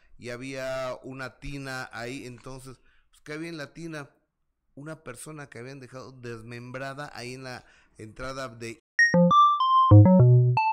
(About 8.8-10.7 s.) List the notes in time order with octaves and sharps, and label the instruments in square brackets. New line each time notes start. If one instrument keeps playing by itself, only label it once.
[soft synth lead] A#6
F3
D6
C6
G#2
F#3
B2
A5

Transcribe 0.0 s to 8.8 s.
y había una tina ahí, entonces, pues que había en la tina una persona que habían dejado desmembrada ahí en la entrada de